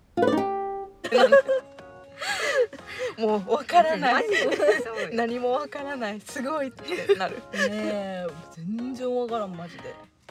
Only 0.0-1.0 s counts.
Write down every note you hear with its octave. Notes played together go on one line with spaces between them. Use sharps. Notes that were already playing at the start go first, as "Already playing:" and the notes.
F4
B4
D5
D#4
G4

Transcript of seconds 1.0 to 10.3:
ってなる。もうわからない。何もわからない。すごいってなる。ねえ。全然わからんマジで